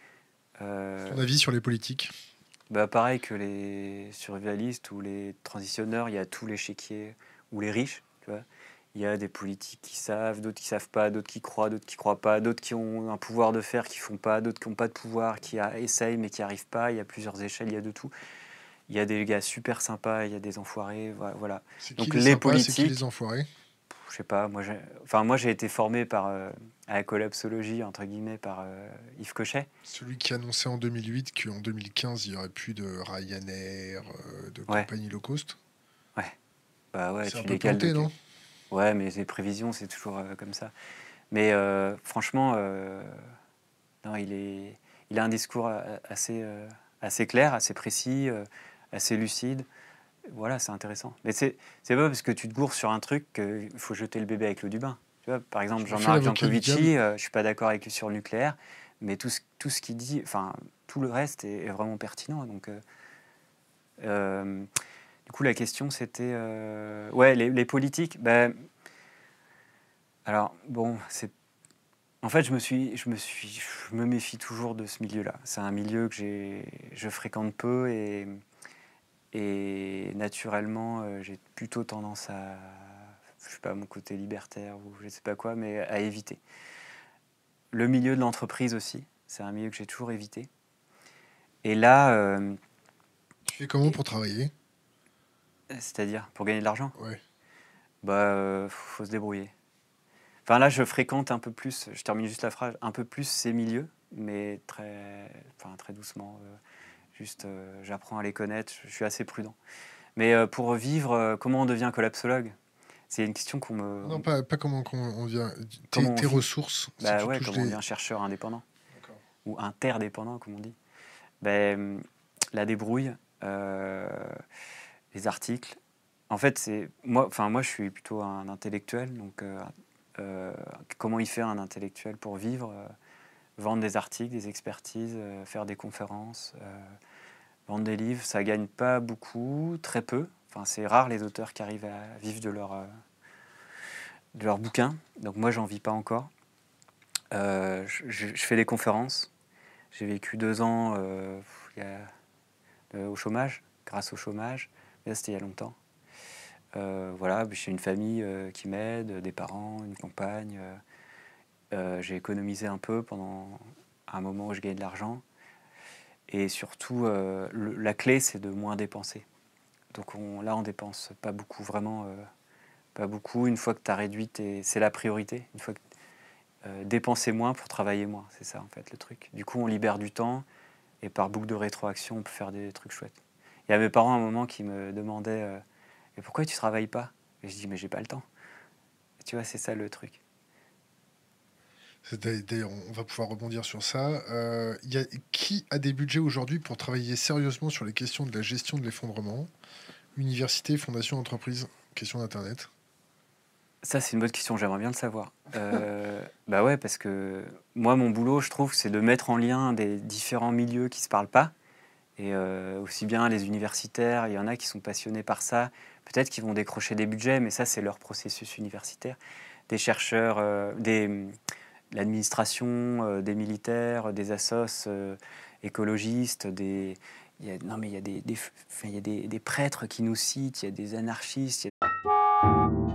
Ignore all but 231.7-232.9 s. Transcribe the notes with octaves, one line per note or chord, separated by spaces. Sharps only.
E6 A#6 E7
G#4 F#5 G#5 D6
D#1 D#2 A2